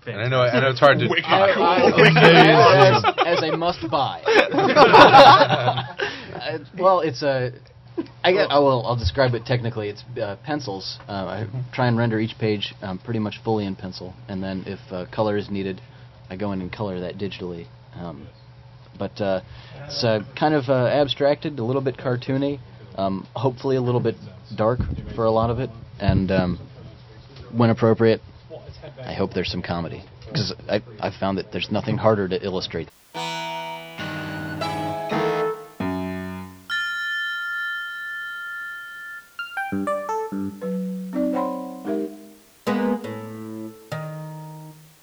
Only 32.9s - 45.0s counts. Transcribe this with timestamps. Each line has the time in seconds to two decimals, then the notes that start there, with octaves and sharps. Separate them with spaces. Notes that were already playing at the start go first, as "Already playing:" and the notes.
33.15 E3 B3 A#5
33.99 G2 D#3 F#6
34.61 G#2 E4 E5 G#5
35.11 D#3 E3 A3 A4 D#5 F5
35.80 F#2
36.70 F6 A6
39.39 F6
39.57 G5
39.72 G2
39.87 D5
40.09 A4
40.32 G2
40.62 F#3 B4
41.13 C4 D#4 D5
41.33 C5 C#5 F#5 G5 B5 C6
41.85 G#3 D#4 G4 A#4 E5
42.67 G#3 A#3 B3
43.04 A2
43.92 D#3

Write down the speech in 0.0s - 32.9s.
And I know I know it's hard to. I- I- as, as a must buy. Uh, well, it's a. I get. I will. I'll describe it technically. It's uh, pencils. Uh, I try and render each page um, pretty much fully in pencil, and then if uh, color is needed, I go in and color that digitally. Um, but uh, it's uh, kind of uh, abstracted, a little bit cartoony, um, hopefully a little bit dark for a lot of it, and um, when appropriate, I hope there's some comedy because I I've found that there's nothing harder to illustrate